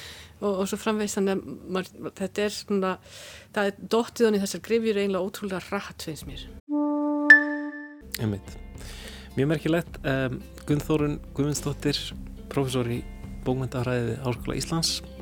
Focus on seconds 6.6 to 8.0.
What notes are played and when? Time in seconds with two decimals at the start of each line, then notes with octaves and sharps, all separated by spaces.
6.69 D4
7.30 A6